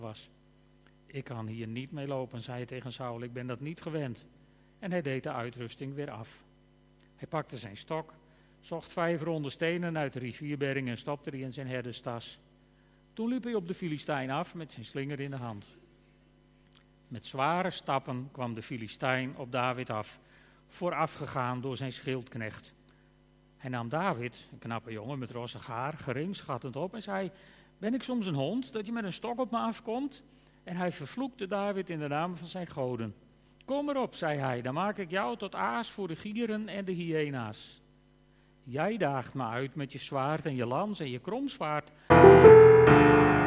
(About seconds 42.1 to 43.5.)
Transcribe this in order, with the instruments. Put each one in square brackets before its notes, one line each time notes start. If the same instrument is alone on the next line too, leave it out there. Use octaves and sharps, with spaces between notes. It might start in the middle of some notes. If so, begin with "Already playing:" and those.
Already playing: [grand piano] F1 F2 E3 B3 F4
[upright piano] G4
[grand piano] E1 [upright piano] A4
[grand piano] D2 D3 F3